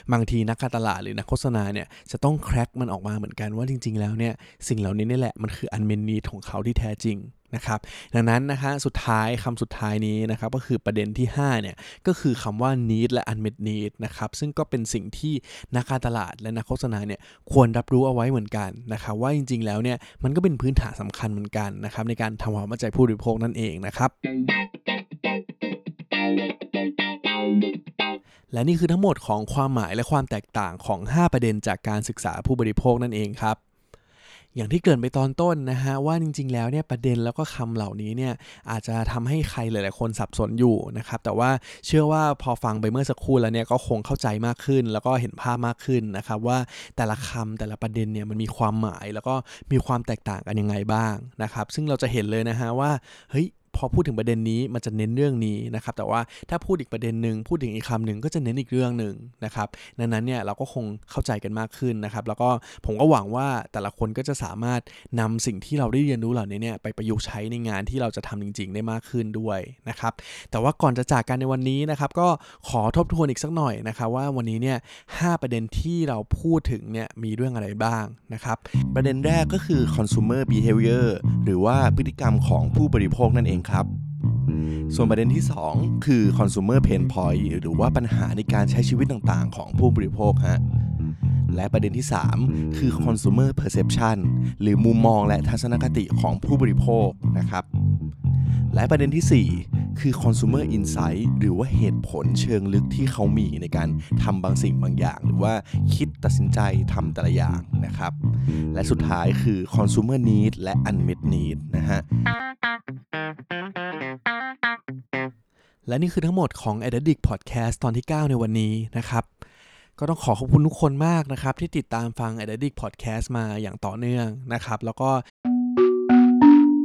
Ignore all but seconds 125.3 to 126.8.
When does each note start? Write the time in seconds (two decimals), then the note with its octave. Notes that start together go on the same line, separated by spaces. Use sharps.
125.45 B3
125.77 F#4
126.09 B3
126.42 D4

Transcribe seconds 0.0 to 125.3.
บางทีนักการตลาดหรือนักโฆษณาเนี่ยจะต้องแคร็กมันออกมาเหมือนกันว่าจริง ๆ แล้วเนี่ยสิ่งเหล่านี้นี่แหละมันคืออันเมนนีของเขาที่แท้จริงนะครับ ดังนั้นนะฮะสุดท้ายคำสุดท้ายนี้นะครับก็คือประเด็นที่5เนี่ยก็คือคำว่า need และ unmet need นะครับซึ่งก็เป็นสิ่งที่ นักการตลาดและนักโฆษณาเนี่ยควรรับรู้เอาไว้เหมือนกันนะครับว่าจริง ๆ แล้วเนี่ยมันก็เป็นพื้นฐานสำคัญเหมือนกันนะครับในการทำความเข้าใจผู้บริโภคนั่นเองนะครับ และนี่คือทั้งหมดของความหมายและความแตกต่างของ 5 ประเด็นจากการศึกษาผู้บริโภคนั่นเองครับ อย่างที่เกิดไปตอนต้นนะฮะว่าจริง ๆ แล้วเนี่ยประเด็นแล้วก็คำเหล่านี้เนี่ยอาจจะทำให้ใครหลาย ๆ คนสับสนอยู่นะครับแต่ว่าเชื่อว่าพอฟังไปเมื่อสักครู่แล้วเนี่ยก็คงเข้าใจมากขึ้น แล้วก็เห็นภาพมากขึ้นนะครับว่าแต่ละคำแต่ละประเด็นเนี่ยมันมีความหมายแล้วก็มีความแตกต่างกันยังไงบ้างนะครับซึ่งเราจะเห็นเลยนะฮะว่าเฮ้ย พอพูดถึงประเด็นนี้มันจะเน้นเรื่องนี้นะครับแต่ว่าถ้าพูดอีกประเด็นหนึ่งพูดถึงอีกคำหนึ่งก็จะเน้นอีกเรื่องหนึ่งนะครับดังนั้นเนี่ยเราก็คงเข้าใจกันมากขึ้นนะครับแล้วก็ผมก็หวังว่าแต่ละคนก็จะสามารถนำสิ่งที่เราได้เรียนรู้เหล่านี้เนี่ยไปประยุกต์ใช้ในงานที่เราจะทำจริง ๆ ได้มากขึ้นด้วยนะครับแต่ว่าก่อนจะจากกันในวันนี้นะครับก็ขอทบทวนอีกสักหน่อยนะครับว่าวันนี้เนี่ยหประเด็นที่เราพูดถึงเนี่ยมีเรื่องอะไรบ้างนะครับ ประเด็นแรกก็คือ consumer behavior หรือว่าพฤติกรรมของผู้บริโภคนั่นเองครับส่วนประเด็นที่ 2 คือ consumer pain point หรือว่าปัญหาในการใช้ชีวิตต่างๆ ของผู้บริโภคฮะ และประเด็นที่ 3 คือ consumer perception หรือมุมมองและทัศนคติของผู้บริโภคนะครับ และประเด็นที่ 4 คือ consumer insight หรือว่าเหตุผลเชิงลึกที่เขามีในการ ทำบางสิ่งบางอย่าง หรือว่าคิดตัดสินใจทำแต่ละอย่างนะครับ และสุดท้ายคือ consumer need และ unmet need นะฮะ และนี่คือทั้งหมดของ a d d i c t Podcast ตอนที่ 9 ในวันนี้นะครับ ก็ต้องขอขอบคุณทุกคนมากนะครับ ที่ติดตามฟัง a d d i c t Podcast มาอย่างต่อเนื่องนะครับ แล้วก็